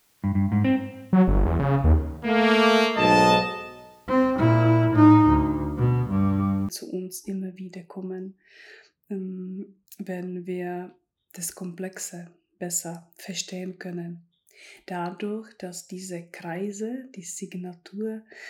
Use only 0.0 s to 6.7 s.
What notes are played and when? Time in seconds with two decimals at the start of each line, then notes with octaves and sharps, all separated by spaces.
0.24 G2
0.35 G2
0.52 G#2
0.64 C4
1.13 F#3
1.28 G1
1.46 E2
1.59 C#3
1.84 D#2
2.24 A3 A#3
2.97 B1 G#2 D#5 A5
4.08 C4
4.38 A#2 E4
4.91 A2 D#4
5.27 D2
5.78 B2
6.09 G2